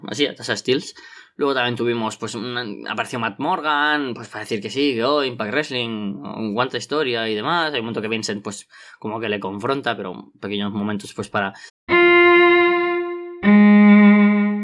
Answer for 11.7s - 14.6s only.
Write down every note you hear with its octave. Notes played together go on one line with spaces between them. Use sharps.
F4
G#3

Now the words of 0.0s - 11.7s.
Así, a Tasha Steels. Luego también tuvimos, pues, apareció Matt Morgan, pues para decir que sí, que oh, Impact Wrestling, un guante historia y demás. Hay un momento que Vincent, pues, como que le confronta, pero pequeños momentos, pues, para